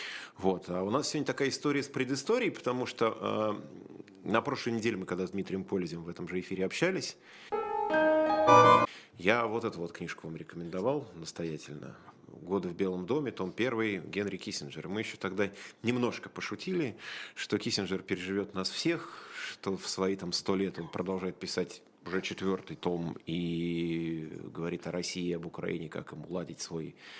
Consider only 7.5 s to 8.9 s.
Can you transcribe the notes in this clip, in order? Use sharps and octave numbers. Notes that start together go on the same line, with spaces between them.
G#4 A4
D#4 G6
D#5 G#5
A#2 A#3 D4 B4 D6
A#1 B4 C6